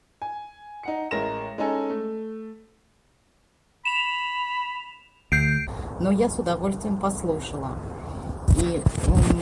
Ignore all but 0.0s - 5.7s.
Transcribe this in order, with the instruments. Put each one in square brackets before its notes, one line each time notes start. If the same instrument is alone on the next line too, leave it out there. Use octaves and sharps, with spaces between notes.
[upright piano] G#5
D#4 F#5 C#7
A1 G#3 A#4 A#6 E7
G#3 C#4 D#4 A4 G#5
A3
[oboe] B5 [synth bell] E7 F7
[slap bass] D2 [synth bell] G6 C7 D7